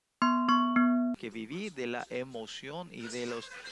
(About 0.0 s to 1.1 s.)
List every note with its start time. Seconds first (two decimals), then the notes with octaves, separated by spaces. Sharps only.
0.22 B3 C6
0.48 B3 C#6
0.76 B3